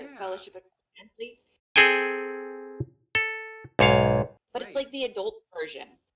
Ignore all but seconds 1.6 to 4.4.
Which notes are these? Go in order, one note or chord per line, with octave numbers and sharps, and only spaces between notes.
C4 G#4 A4 G5 G#5
A4
B1 G#2 C#5 F5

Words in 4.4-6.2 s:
but it's like the adult version.